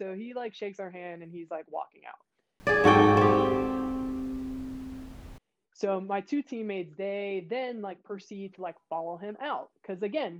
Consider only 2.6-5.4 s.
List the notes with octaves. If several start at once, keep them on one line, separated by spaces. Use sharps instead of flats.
G#4 D5
G#2 F#4 A4 G5
C4 G4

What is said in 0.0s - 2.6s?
So he like shakes our hand and he's like walking out.